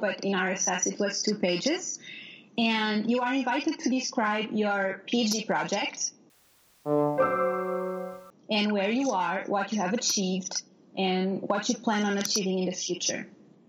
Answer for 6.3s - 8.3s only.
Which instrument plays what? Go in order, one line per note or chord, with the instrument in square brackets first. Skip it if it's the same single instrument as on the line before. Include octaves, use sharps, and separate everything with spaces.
[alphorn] D3
[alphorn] F#3 [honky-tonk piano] C5 D6 E6